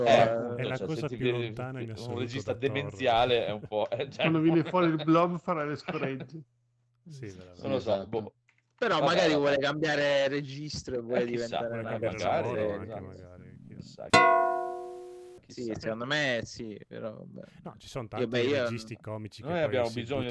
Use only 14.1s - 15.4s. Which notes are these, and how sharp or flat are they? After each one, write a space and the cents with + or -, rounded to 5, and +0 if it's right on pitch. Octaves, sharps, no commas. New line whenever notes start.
F#4 -45 B4 +0 E5 +45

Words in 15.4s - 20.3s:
chissà. Sì, secondo me sì, però vabbè. No, ci sono Io, tanti beh, io- registi comici che Noi abbiamo bisogno